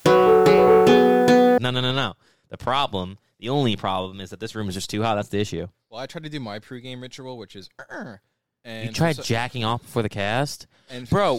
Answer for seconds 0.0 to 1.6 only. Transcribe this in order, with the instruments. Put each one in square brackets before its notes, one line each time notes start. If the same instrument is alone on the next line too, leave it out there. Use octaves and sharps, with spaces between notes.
[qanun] F#3 [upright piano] B4
[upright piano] A4
[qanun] F#3 [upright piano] G#4
[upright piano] B4
A4
[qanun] B3 [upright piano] G#4
[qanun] B3